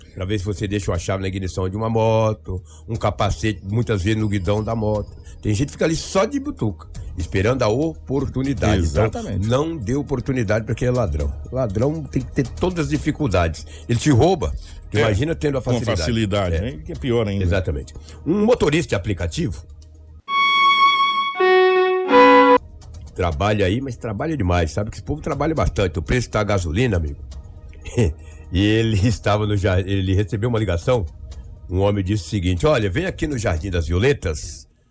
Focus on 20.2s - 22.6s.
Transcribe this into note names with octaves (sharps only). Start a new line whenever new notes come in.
C#6
F#4
C#4 B4